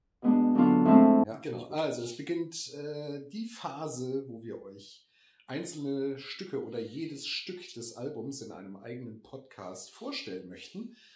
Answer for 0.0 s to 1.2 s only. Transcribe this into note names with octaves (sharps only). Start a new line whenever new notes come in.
B2 G#3 B3 D4
D3 F#3 B3 D4 F4
A2 F3 G#3 C4 E4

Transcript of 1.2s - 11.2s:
Ja, Genau, also es beginnt äh, die Phase, wo wir euch einzelne Stücke oder jedes Stück des Albums in einem eigenen Podcast vorstellen möchten.